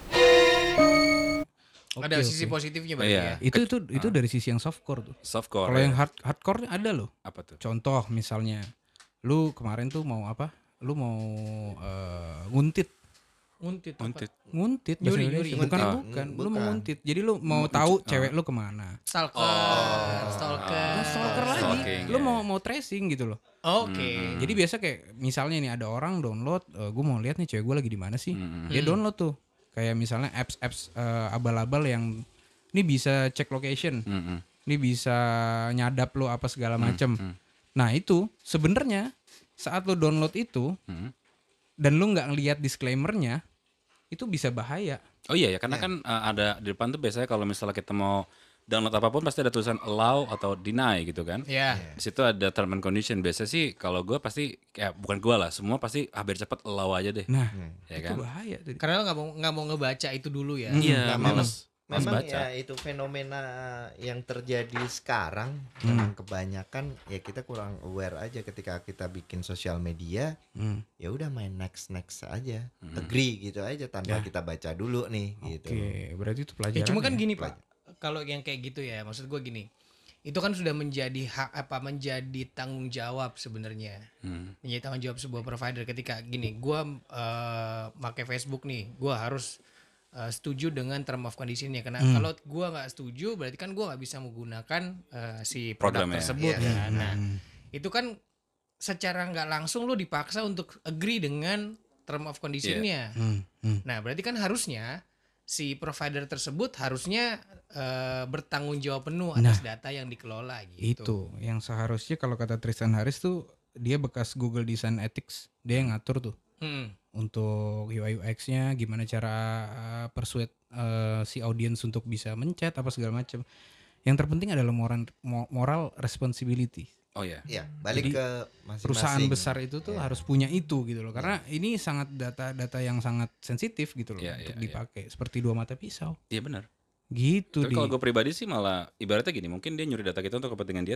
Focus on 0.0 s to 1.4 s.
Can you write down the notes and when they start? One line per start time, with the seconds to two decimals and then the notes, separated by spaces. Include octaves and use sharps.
0.13 D#3 E4 F4 B4 A#6
0.78 D4 D#5 C#7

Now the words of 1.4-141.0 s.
Iya. Oke, Ada sisi oke. positifnya berarti Iya. ya. Itu itu itu dari sisi yang softcore tuh. Softcore. Kalau ya. yang hard hardcore ada loh. apa tuh? Contoh misalnya, lu kemarin tuh mau apa? Lu mau eh, nguntit, Nguntit. Nguntit. nguntit Nyuri, nyuri. Bukan, Nguntit. bukan. Lu mau nguntit. Jadi lu mau tahu cewek lu ke mana. Stalker. Oh. Stalker. Lu stalker lagi. Stalking, Lu ya. mau mau tracing gitu loh. Oke. Hmm. Jadi biasa kayak misalnya nih ada orang download, gue mau lihat nih cewek gue lagi di mana sih. Hmm. Dia download tuh. Kayak misalnya apps-apps eh, abal-abal yang ini bisa cek location, Mm-mm. ini bisa nyadap lo apa segala macem. hmm. Nah itu sebenarnya saat lo download itu Mm. dan lu nggak ngelihat disclaimernya, itu bisa bahaya. Oh iya ya, karena kan uh, ada di depan tuh biasanya kalau misalnya kita mau download apa pun pasti ada tulisan allow atau deny gitu kan. Ya. Di situ ada term and condition. Biasa sih kalau gue pasti kayak bukan gue lah, semua pasti biar cepet allow aja deh. Nah ya itu kan? bahaya tuh. Karena lo nggak mau nggak mau ngebaca itu dulu ya. Iya, memang males. Males memang baca. ya itu fenomena yang terjadi sekarang memang kebanyakan ya kita kurang aware aja ketika kita bikin sosial media Hmm. ya udah main next next aja agree gitu aja tanpa kita baca dulu nih gitu. Oke, berarti itu Ya pelajaran. cuma kan ya? gini pak, kalau yang kayak gitu ya, maksud gue gini, itu kan sudah menjadi hak apa menjadi tanggung jawab sebenarnya, Hmm. menjadi tanggung jawab sebuah provider ketika gini, gue eh pakai Facebook nih, gue harus eh, setuju dengan term of conditionnya, karena Hmm. kalau gue nggak setuju, berarti kan gue nggak bisa menggunakan eh, si produk Programnya. tersebut Iya. kan. Nah, Hmm. itu kan secara nggak langsung lo dipaksa untuk agree dengan term of conditionnya. Hmm, hmm. Nah, berarti kan harusnya si provider tersebut harusnya eh, bertanggung jawab penuh atas data yang dikelola gitu. Itu yang seharusnya kalau kata Tristan Harris tuh dia bekas Google Design Ethics, dia yang ngatur tuh Hmm. untuk UI UX-nya gimana cara uh, persuade uh, si audiens untuk bisa mencet apa segala macam. Yang terpenting adalah moral mo- moral responsibility. Oh ya. Ya, balik Jadi, ke masing-masing. Perusahaan besar itu tuh Ya. harus punya itu gitu loh. Karena ini sangat data-data yang sangat sensitif gitu loh Iya, untuk iya, iya. dipakai seperti dua mata pisau. Iya benar. Gitu Tapi di. kalau gue pribadi sih malah ibaratnya gini, mungkin dia nyuri data kita untuk kepentingan dia,